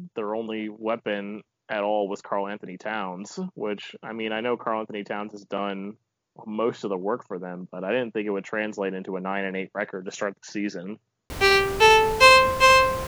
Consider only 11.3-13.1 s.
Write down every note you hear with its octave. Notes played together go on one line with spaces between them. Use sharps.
G4
A4
C5
C5